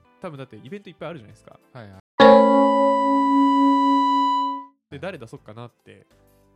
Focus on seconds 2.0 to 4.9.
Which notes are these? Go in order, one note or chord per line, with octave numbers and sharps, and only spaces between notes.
A3 C#4 A#4 C5 B5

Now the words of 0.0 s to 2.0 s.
多分だってイベントいっぱいあるじゃないですか、はいはい。